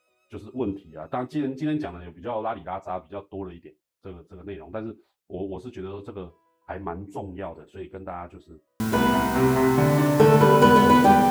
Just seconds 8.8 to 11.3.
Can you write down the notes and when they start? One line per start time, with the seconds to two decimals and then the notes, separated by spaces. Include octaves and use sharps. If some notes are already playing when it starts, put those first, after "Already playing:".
Already playing: A2
8.92 C2 B3 B4
9.13 C2
9.35 C3
9.56 C3
9.78 D3
9.98 D4
10.19 D3 A3 A4
10.40 G3 B3 B4
10.61 E1 B3 B4
10.76 B3 B4
10.83 E1
10.90 B3 B4
11.04 E1 G3 G4